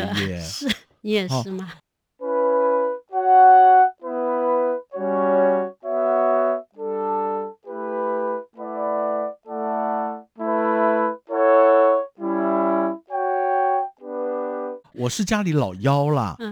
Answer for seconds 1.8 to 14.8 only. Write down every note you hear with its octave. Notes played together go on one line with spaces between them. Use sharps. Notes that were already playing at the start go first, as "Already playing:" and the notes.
C#4 E4 B4
F#4 C#5 F#5
B3 E4 B4
G3 C#4 F#4 C#5
B3 F#4 C#5 E5
G3 D4 A4
A3 E4 G4 B4
A3 E4 B4 D5 F#5
A3 E4 A4 D5 F#5
A3 E4 B4
E4 A4 C#5 F#5
G3 C#4 E4
F#4 C#5 G5
B3 D4 G4 B4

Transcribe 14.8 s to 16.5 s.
我是家里老幺啦，